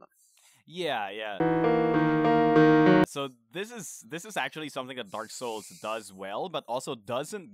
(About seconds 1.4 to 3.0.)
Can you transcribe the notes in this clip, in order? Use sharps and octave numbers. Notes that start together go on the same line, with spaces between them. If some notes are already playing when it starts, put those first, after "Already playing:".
Already playing: E3 D#4 F#4
A#3
D#3
A#3
D#3
F#3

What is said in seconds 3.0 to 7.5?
So this is this is actually something that Dark Souls does well, but also doesn't